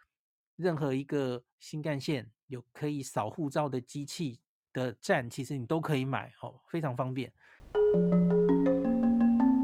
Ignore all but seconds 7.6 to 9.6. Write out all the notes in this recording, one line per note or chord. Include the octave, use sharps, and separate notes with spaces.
G#4
F3
F3
G#4
C#4
C5
A#3
A#3
A#3
C4